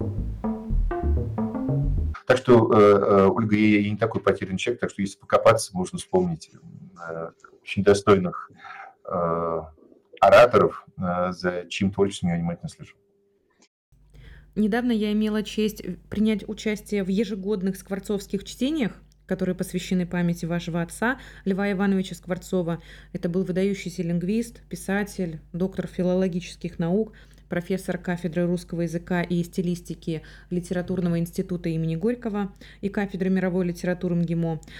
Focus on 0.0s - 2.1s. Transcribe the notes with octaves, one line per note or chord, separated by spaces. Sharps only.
G#2
A1
A3
D#1
F4
D2
A2
A3
C4
C#3
F#1
D#2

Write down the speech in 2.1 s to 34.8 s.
Так что, э, э, Ольга, я, я не такой потерянный человек, так что если покопаться, можно вспомнить э, очень достойных ораторов, за чьим творчеством я внимательно слежу. Недавно я имела честь принять участие в ежегодных скворцовских чтениях, которые посвящены памяти вашего отца, Льва Ивановича Скворцова. Это был выдающийся лингвист, писатель, доктор филологических наук, профессор кафедры русского языка и стилистики Литературного института имени Горького и кафедры мировой литературы МГИМО.